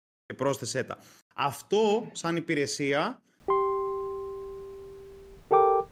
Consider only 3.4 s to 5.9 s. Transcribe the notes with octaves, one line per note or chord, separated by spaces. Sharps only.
G4 C6
G4 A4 A#4 G5 D6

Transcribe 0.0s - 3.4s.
και πρόσθεσέ τα. Αυτό σαν υπηρεσία